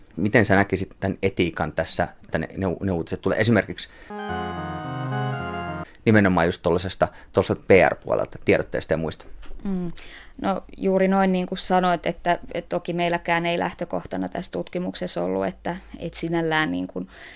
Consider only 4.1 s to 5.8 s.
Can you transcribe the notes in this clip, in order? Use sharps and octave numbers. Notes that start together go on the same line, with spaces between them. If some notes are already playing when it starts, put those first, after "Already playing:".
Already playing: G#3
G5
F2 F#5
D#3
C3
G#3 F#5
F5
F2
F5
D#3